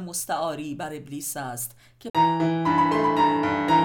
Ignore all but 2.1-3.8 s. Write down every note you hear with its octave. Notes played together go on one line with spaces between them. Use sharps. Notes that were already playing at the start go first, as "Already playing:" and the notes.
E3 A#5
E3
G2 B5
B5
A3 C6
B5
G2 A#5
G2
E3 A#5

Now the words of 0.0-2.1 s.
مستعاری بر ابلیس است که